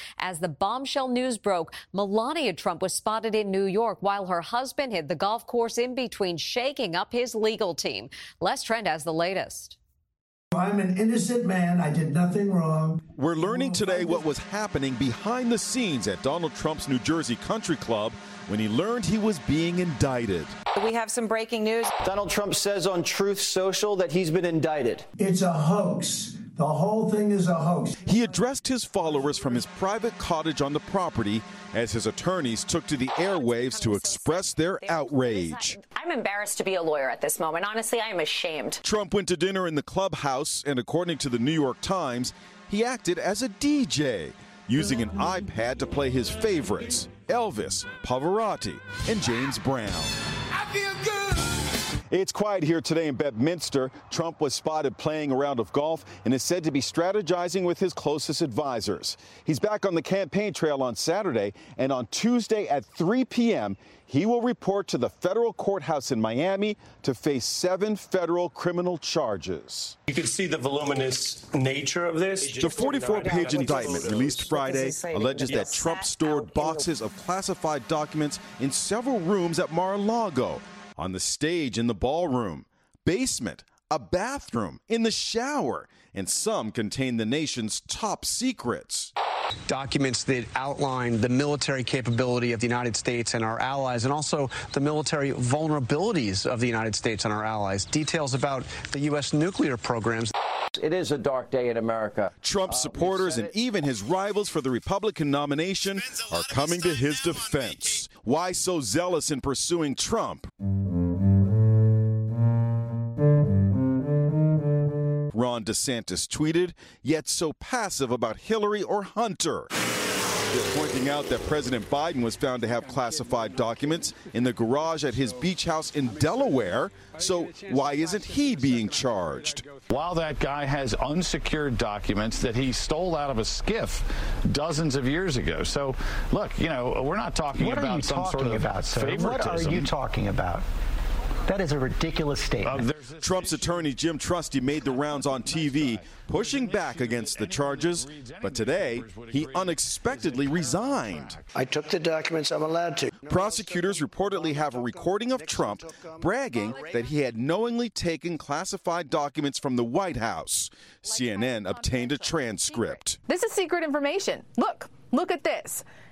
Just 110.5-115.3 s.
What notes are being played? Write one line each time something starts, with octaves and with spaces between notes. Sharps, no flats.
G2
F2
G2
A2
A#2
D3
G2
C3
D3
D#3
D3
D3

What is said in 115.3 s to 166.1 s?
Ron DeSantis tweeted, yet so passive about Hillary or Hunter. They're pointing out that President Biden was found to have classified documents in the garage at his beach house in Delaware. So why isn't he being charged? While that guy has unsecured documents that he stole out of a SCIF dozens of years ago. So, look, you know, we're not talking what about are you some talking sort of about, favoritism. What are you talking about? That is a ridiculous statement. Uh, Trump's attorney Jim Trusty made the rounds on TV, pushing back against the charges. But today, he unexpectedly resigned. I took the documents I'm allowed to. Prosecutors reportedly have a recording of Trump bragging that he had knowingly taken classified documents from the White House. CNN obtained a transcript. This is secret information. Look, look at this.